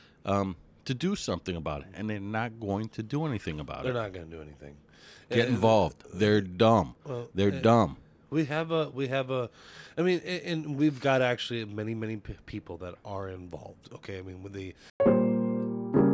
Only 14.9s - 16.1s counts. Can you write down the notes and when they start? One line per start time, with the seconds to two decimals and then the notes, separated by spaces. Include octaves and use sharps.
15.00 C#5
15.05 A#2 G3 A#3 C5
15.94 C#3 G3 A#3